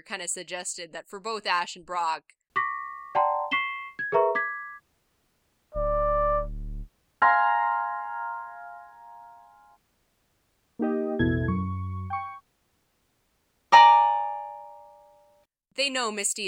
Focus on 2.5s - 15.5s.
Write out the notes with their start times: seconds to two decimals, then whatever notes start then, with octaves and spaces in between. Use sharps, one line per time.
2.56 C#6 D6 A#6 B6
3.15 D5 F#5 G5 A5 A#5 C6
3.51 C#6 B6 C7 E7 G7
3.99 G#6
4.12 G#4 A#4 B4 E5 A#5 C#6
4.35 D6 G#6 B6
5.75 D1 D5
7.22 F5 G#5 A#5 C6
10.79 A#3 D#4 G4 D#5
11.19 A1 E2 B2 E4 A4 G#6
11.48 F#2 C#6
12.10 G5 C#6
13.72 D5 G#5 A#5 D6